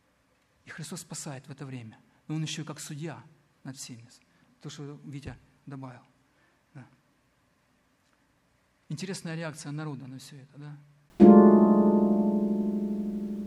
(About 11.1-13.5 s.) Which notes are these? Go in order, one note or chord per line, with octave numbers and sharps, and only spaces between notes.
F#3 G#3 A3 D4 D#4 F4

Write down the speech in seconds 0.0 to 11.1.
И Христос спасает в это время. Но Он еще и как судья над всеми. То, что Витя добавил. Да. Интересная реакция народа на все это, да?